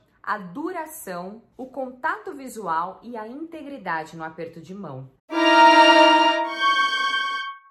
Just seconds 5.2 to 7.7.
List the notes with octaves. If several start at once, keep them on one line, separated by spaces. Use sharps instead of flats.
D#4 E4 D#5 A#5 D6 F6
C#6 G6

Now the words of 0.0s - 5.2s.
a duração, o contato visual e a integridade no aperto de mão.